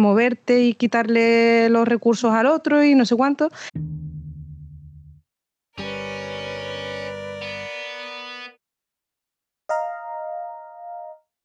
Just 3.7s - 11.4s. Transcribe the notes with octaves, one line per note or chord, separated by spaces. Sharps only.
E1 D2 D#3 D4
G1 G3 C#4 A#4 B4 D5
B3
D#5 F5 A#5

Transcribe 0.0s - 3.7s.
moverte y quitarle los recursos al otro y no sé cuánto.